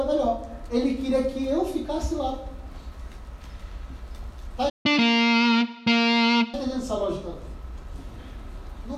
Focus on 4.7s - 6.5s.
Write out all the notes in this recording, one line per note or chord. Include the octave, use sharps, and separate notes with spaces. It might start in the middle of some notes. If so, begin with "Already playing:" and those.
D4
A#3
A#3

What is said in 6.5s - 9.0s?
entendendo essa lógica? Não